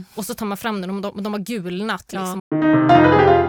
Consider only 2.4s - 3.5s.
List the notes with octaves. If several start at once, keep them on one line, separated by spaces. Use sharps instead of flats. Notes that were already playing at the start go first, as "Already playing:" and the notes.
D#3
D#4
C3
F4
F2 D#4
B4
G#4
F2 G4
F4